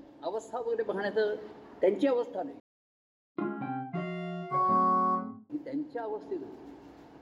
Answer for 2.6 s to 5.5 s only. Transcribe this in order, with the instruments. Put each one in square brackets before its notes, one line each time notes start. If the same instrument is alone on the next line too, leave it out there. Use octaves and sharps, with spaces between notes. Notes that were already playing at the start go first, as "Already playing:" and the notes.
[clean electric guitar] G#3 F4 [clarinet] C#4
[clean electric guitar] C3 C4 G5
[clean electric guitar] F3 F#4 D#5 [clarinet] F5
[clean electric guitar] C#2 C#5 [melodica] F#4
[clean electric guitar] G#2 A3 C4 [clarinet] F#3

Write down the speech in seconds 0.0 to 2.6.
अवस्था वगैरे बघण्याचं त्यांची अवस्था नाही.